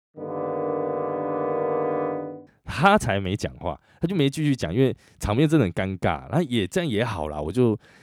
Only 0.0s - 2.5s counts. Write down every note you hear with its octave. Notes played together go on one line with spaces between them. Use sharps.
G2 D3 D#3 A#3 B3